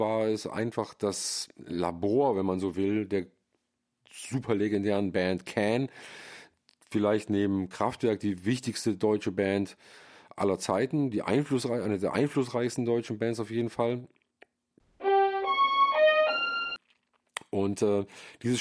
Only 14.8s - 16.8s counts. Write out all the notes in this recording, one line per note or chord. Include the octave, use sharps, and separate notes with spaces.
G4
C#6
D#5
F6